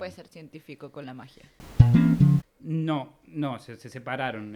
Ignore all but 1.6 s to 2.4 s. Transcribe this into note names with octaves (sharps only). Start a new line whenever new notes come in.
A#2
E3 A#3 C4 C#4
C#3 F3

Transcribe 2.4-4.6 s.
No, no, se, se separaron